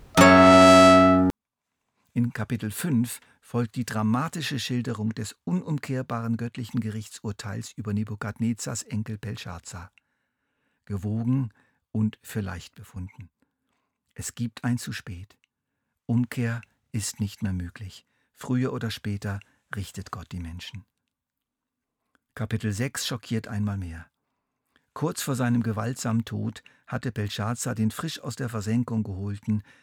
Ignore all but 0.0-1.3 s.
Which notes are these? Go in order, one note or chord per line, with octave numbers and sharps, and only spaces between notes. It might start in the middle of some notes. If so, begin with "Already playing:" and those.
F#2 C#5 E5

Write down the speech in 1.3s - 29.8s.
In Kapitel 5 folgt die dramatische Schilderung des unumkehrbaren göttlichen Gerichtsurteils über Nebukadnezars Enkel Belshazzar. Gewogen und für leicht befunden. Es gibt ein zu spät. Umkehr ist nicht mehr möglich. Früher oder später richtet Gott die Menschen. Kapitel 6 schockiert einmal mehr. Kurz vor seinem gewaltsamen Tod hatte Belshazzar den frisch aus der Versenkung geholten,